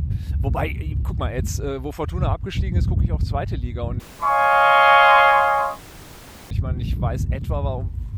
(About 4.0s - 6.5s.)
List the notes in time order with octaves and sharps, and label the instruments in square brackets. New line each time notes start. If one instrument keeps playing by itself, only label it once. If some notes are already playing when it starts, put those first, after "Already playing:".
[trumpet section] C#5 D#5 F5 G#5 C6 C#6